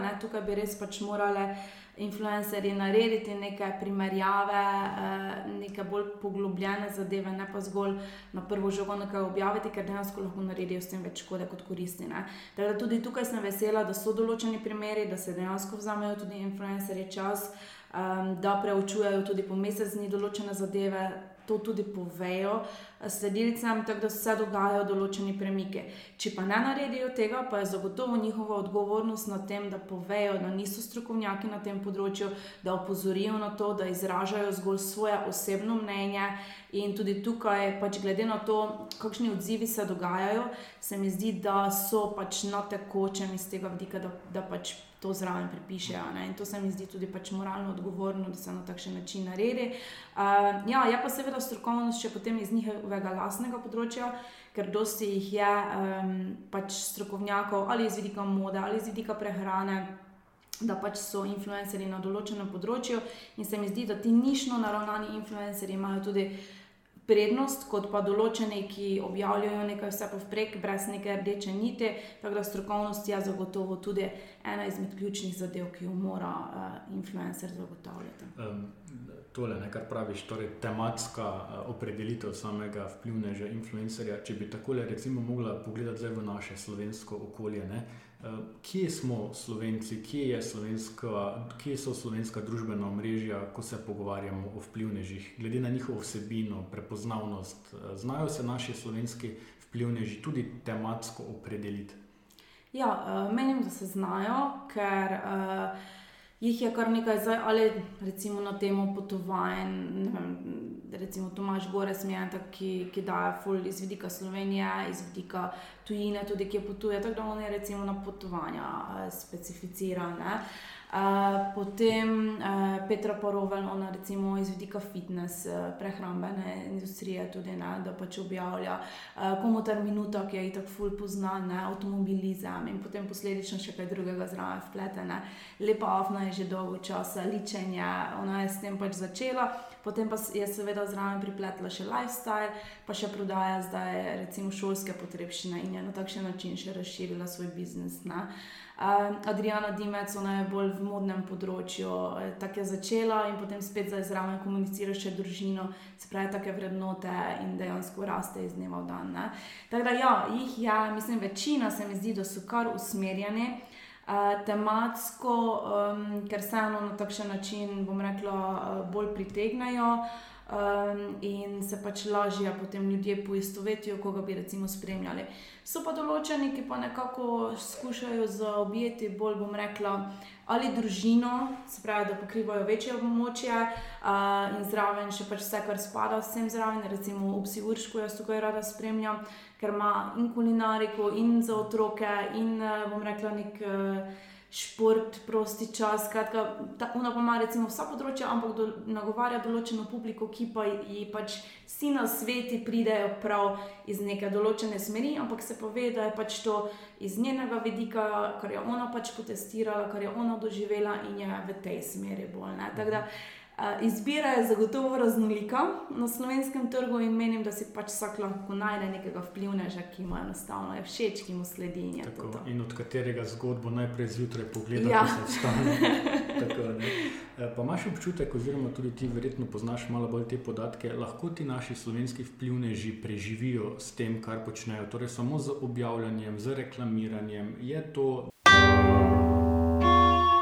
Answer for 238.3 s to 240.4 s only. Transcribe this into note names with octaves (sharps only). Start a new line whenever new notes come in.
E2 G2 G4
F4 C#6